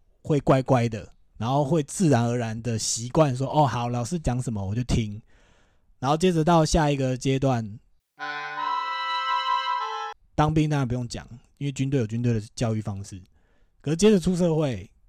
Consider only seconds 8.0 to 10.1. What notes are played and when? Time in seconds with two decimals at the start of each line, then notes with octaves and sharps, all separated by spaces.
8.20 D3 F#5 G5
8.58 C5 B5 E6
9.80 A4 G#5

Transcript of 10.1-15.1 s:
当兵当然不用讲，因为军队有军队的教育方式。可是接着出社会，